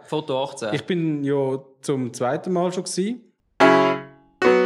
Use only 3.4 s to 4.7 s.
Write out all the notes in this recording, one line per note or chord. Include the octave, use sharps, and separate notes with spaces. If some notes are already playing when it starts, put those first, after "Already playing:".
C#3 F#3 C#4 E4 G#4
F#3 B3 F#4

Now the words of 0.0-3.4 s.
Foto 18. Ich bin ja zum zweiten Mal schon gewesen.